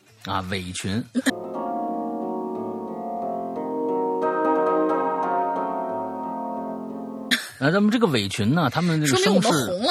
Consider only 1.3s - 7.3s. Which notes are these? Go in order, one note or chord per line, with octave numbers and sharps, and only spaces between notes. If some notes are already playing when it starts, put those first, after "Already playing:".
Already playing: A2 F3 F#3 D#4
C4
D#3 A#3 C#4
F#3
F#3
A2
F3
C3
D#3
F#3
D#3 C4 D#4
C4 D#4
F#3
C4 D#4
C#3 C4 D#4
F#3 C#4 F4
F#3 A3 C4
A2
F3
C3
C#3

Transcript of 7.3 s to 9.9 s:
那咱们这个伪群呢？他们这个声势